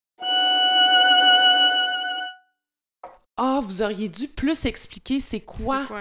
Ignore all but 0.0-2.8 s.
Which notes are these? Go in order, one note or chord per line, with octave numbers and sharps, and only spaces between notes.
F#5 F#6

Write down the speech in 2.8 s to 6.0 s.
Ah, vous auriez dû plus expliquer c'est quoi,